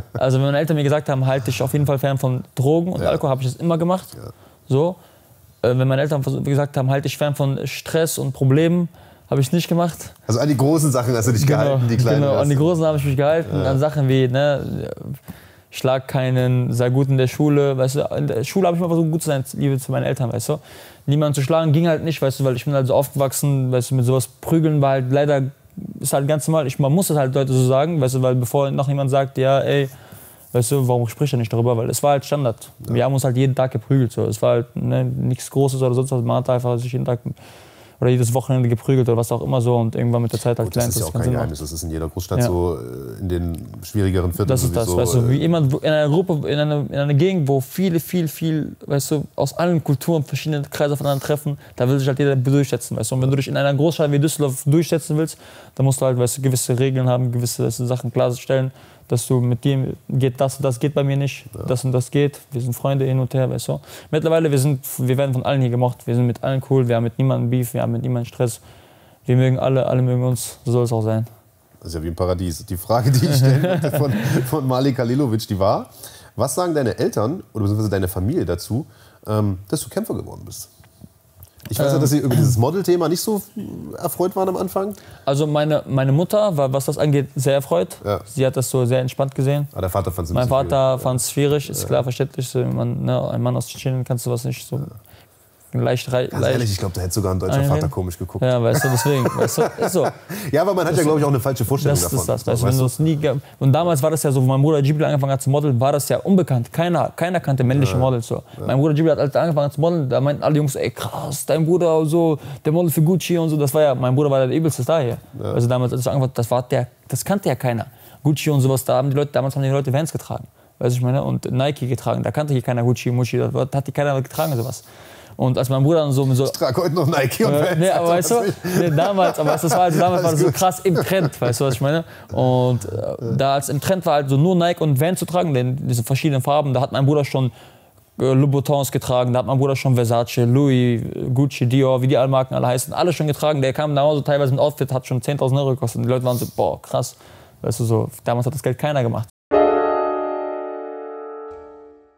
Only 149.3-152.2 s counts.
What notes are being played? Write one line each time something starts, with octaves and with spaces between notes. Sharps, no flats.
D4 F#4 G#4 A4 D#5 F5